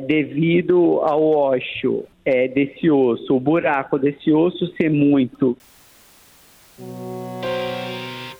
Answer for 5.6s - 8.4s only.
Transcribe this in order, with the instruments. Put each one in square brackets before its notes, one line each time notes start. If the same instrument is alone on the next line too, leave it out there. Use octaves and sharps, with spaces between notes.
[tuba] B2 [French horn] F#3
[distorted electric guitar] G4 A#4 [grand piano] C5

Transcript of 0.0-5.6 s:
devido ao ósseo é, desse osso, o buraco desse osso ser muito